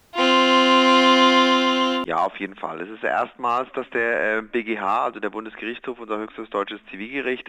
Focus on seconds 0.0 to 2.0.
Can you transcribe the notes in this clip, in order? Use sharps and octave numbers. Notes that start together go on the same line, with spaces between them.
C4 F4